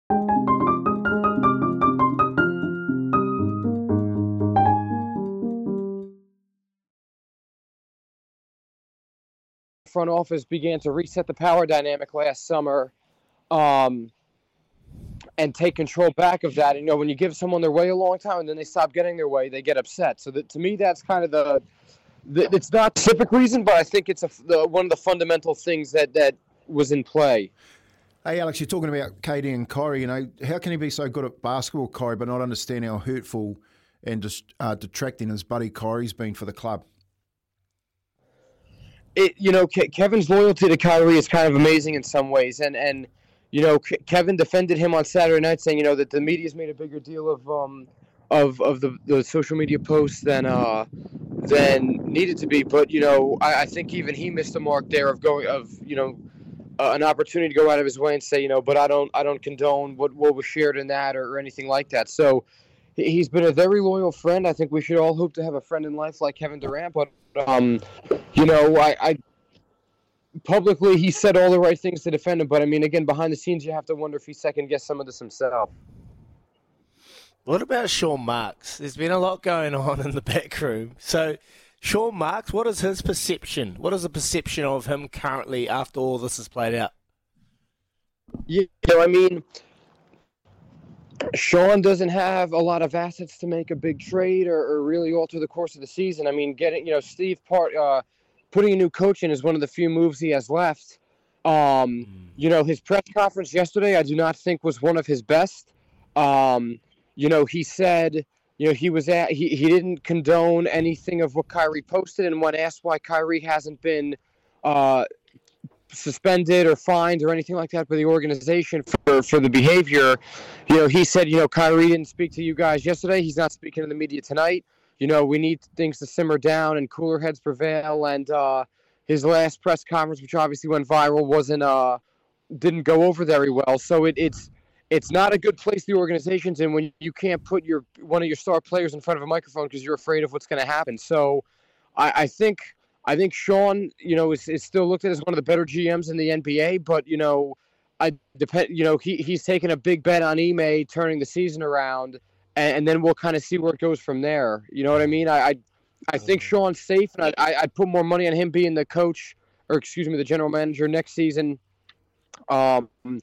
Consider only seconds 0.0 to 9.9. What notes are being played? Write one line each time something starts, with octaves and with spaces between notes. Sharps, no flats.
G#3 G5
G#5
C3
C6
F3 C6
D6
G#3 D#6
F6
G#3
D#6
C3
D6
F3 D6
D6
C3
C6
C3
D#6
F3 F6
F3
C3
G3 D#6
G#2
A#3
G#2
G#2
G#2
G5
G#2 G#5
A#3
G3
A#3
G3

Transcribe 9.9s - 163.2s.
front office began to reset the power dynamic last summer, um, and take control back of that. You know, when you give someone their way a long time and then they stop getting their way, they get upset. So that to me, that's kind of the, the it's not a specific reason, but I think it's a, the, one of the fundamental things that that was in play. Hey, Alex, you're talking about KD and Kyrie. You know, how can he be so good at basketball, Kyrie, but not understand how hurtful and just uh, detracting as buddy Kyrie's been for the club? It, you know, Ke- Kevin's loyalty to Kyrie is kind of amazing in some ways, and and you know, Ke- Kevin defended him on Saturday night, saying you know that the media's made a bigger deal of um of of the, the social media posts than uh than needed to be. But you know, I, I think even he missed the mark there of going of you know uh, an opportunity to go out of his way and say you know, but I don't I don't condone what what was shared in that or, or anything like that. So he's been a very loyal friend. I think we should all hope to have a friend in life like Kevin Durant. But um, you know, I, I publicly he said all the right things to defend him. But I mean, again, behind the scenes, you have to wonder if he second guessed some of this himself. What about Sean Marks? There's been a lot going on in the back room. So, Sean Marks, what is his perception? What is the perception of him currently after all this has played out? Yeah, you know, I mean, Sean doesn't have a lot of assets to make a big trade or, or really alter the course of the season. I mean, getting you know Steve Part uh, putting a new coach in is one of the few moves he has left. Um, hmm. you know, his press conference yesterday, I do not think was one of his best. Um, you know, he said, you know, he was at he, he didn't condone anything of what Kyrie posted, and when asked why Kyrie hasn't been uh, suspended or fined or anything like that by the organization for, for the behavior, you know, he said, you know, Kyrie didn't speak to you guys yesterday. He's not speaking to the media tonight. You know, we need things to simmer down and cooler heads prevail. And uh, his last press conference, which obviously went viral, wasn't uh, didn't go over very well. So it, it's it's not a good place the organization's in when you can't put your one of your star players in front of a microphone because you're afraid of what's going to happen. So, I, I, think I think Sean, you know, is, is still looked at as one of the better GMs in the NBA. But you know, I depend. You know, he he's taken a big bet on Ime turning the season around, and, and then we'll kind of see where it goes from there. You know what I mean? I I, I think mm-hmm. Sean's safe, and I, I I'd put more money on him being the coach, or excuse me, the general manager next season. Um